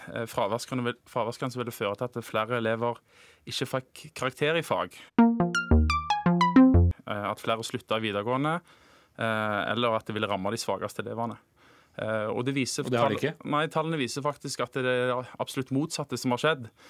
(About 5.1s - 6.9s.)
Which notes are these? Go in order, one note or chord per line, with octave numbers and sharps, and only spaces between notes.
A#3
F3
F6
D#2
D6
G#5
F3
B5
C4
F2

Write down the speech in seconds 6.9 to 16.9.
At flere slutta i videregående, eller at det ville ramme de svakeste elevene. Eh, Og det, viser, Og det har de ikke? Nei, Tallene viser faktisk at det er absolutt motsatte som har skjedd.